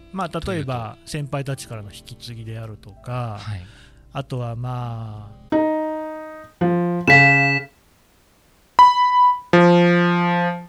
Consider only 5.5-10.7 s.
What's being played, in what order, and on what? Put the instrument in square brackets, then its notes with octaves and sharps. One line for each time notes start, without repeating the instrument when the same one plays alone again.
[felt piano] D#4
F3
[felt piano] C#3 F5 [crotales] B6 E7
[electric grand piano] B5
F3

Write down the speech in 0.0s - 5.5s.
まあ、例えば先輩たちからの引き継ぎであるとか、はい、あとはま